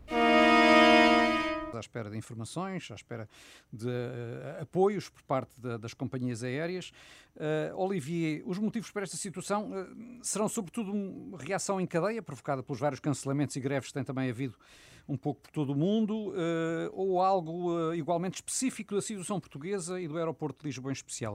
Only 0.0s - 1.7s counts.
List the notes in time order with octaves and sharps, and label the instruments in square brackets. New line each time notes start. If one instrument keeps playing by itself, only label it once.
[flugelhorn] A#3 [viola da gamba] D#4 E4 D#5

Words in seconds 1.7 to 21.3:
à espera de informações, à espera de apoios por parte das companhias aéreas. Olivier, os motivos para esta situação serão, sobretudo, uma reação em cadeia, provocada pelos vários cancelamentos e greves que tem também havido um pouco por todo o mundo, uh, ou algo uh, igualmente específico da situação portuguesa e do aeroporto de Lisboa em especial?